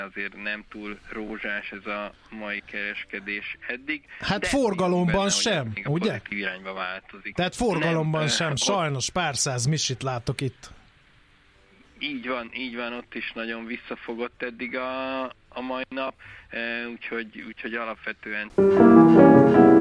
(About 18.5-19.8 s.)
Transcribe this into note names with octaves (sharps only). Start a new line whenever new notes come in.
G3
A#3 E4
E3
G3 A#3 C#4
C#3
G3 B3 E4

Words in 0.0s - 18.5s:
azért nem túl rózsás ez a mai kereskedés eddig. Hát de forgalomban benne, sem, ugye? irányba változik. Tehát forgalomban Nem, sem, sajnos pár száz misit látok itt. Így van, így van, ott is nagyon visszafogott eddig a, a mai nap, úgyhogy, úgyhogy alapvetően